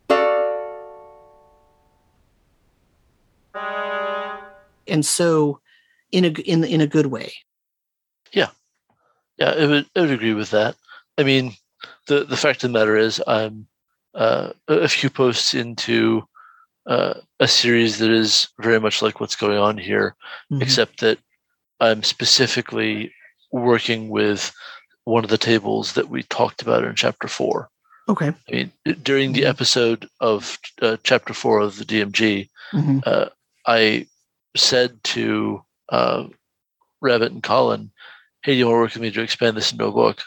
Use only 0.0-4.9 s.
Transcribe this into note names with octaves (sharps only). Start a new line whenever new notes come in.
F#4 A4 D5 F5
G3 G#3